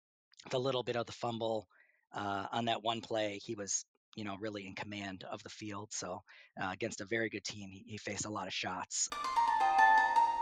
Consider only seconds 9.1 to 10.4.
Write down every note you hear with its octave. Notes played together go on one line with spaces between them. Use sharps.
D6
C6
A#5
A5
F4 C5 D#5 G5
A5
A#5
A#5